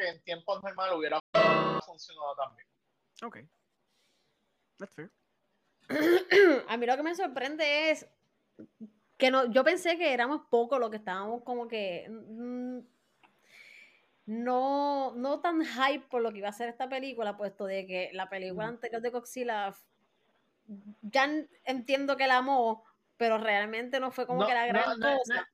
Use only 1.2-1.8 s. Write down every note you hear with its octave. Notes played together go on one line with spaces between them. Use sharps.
E2 D#3 F#3 A3 E4 E5